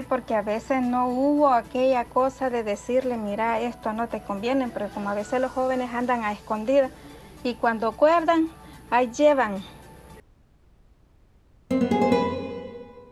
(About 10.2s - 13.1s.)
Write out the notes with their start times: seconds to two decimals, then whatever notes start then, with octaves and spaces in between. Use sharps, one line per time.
11.71 C4
11.81 B3
11.91 G#4
12.01 C5
12.12 B4